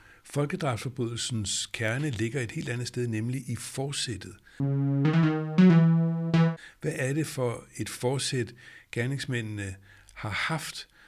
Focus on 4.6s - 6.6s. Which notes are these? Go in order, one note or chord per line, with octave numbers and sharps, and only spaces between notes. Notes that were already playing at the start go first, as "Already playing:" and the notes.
Already playing: C#3
D#3
E3
D#3
F#3
E3
E3